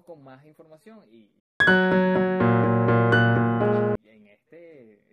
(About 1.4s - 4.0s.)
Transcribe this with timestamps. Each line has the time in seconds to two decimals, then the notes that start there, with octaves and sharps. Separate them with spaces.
1.60 G#6
1.67 F#3 F#6
1.91 F#3
2.15 F#3
2.40 A#2
2.64 A#2
2.88 A#2
3.12 A#2 F#6
3.36 A#2
3.60 G#3